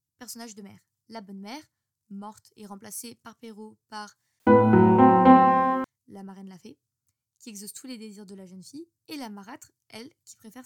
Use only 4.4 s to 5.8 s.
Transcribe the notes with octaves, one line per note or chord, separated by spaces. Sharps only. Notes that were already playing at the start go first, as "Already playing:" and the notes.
A2 B4
F#3
C4
C4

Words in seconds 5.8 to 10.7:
la marraine la fée, qui exauce tous les désirs de la jeune fille, et la marâtre, elle, qui préfère